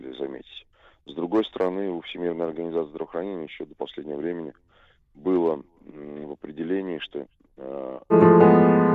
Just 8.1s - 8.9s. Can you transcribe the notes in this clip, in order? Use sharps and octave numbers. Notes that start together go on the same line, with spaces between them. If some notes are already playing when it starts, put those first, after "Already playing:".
Already playing: E3 F3 G#3 A3
F3 A3
G#3 B3